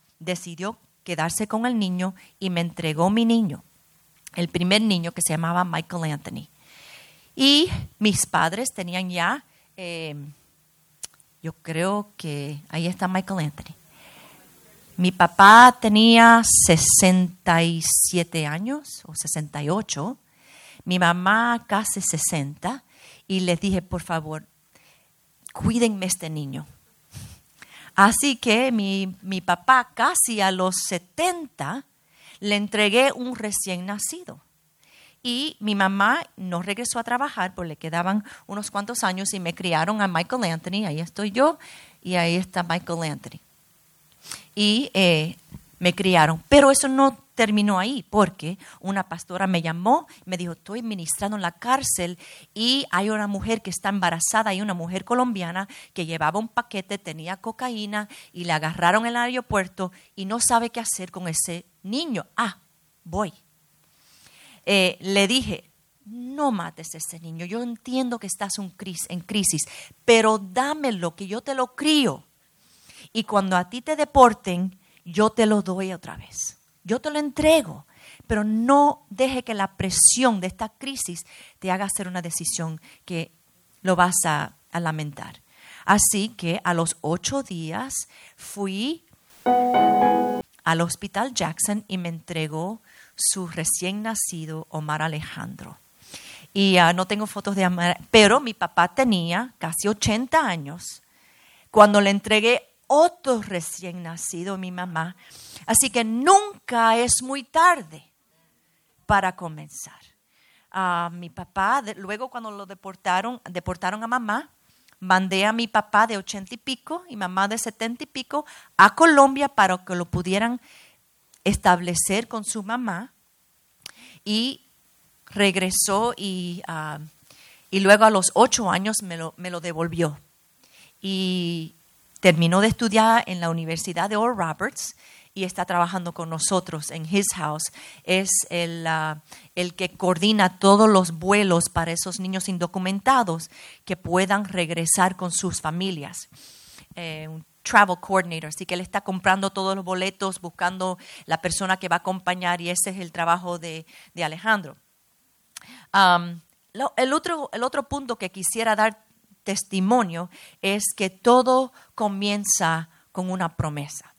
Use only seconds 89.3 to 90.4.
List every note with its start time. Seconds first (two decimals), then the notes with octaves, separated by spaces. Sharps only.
89.46 B3 F#5
89.74 G#3 F#5
90.01 B3 G#5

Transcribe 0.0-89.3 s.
decidió quedarse con el niño y me entregó mi niño, el primer niño que se llamaba Michael Anthony. Y mis padres tenían ya, eh, yo creo que ahí está Michael Anthony. Mi papá tenía 67 años o 68, mi mamá casi 60, y les dije, por favor, cuídenme este niño. Así que mi, mi papá casi a los 70 le entregué un recién nacido. Y mi mamá no regresó a trabajar porque le quedaban unos cuantos años y me criaron a Michael Anthony. Ahí estoy yo y ahí está Michael Anthony. Y eh, me criaron. Pero eso no terminó ahí, porque una pastora me llamó, me dijo, estoy ministrando en la cárcel y hay una mujer que está embarazada, hay una mujer colombiana que llevaba un paquete, tenía cocaína y le agarraron en el aeropuerto y no sabe qué hacer con ese niño. Ah, voy. Eh, le dije, no mates a ese niño, yo entiendo que estás en crisis, pero dámelo, que yo te lo crío. Y cuando a ti te deporten, yo te lo doy otra vez. Yo te lo entrego. Pero no deje que la presión de esta crisis te haga hacer una decisión que lo vas a, lamentar. Así que a los ocho días fui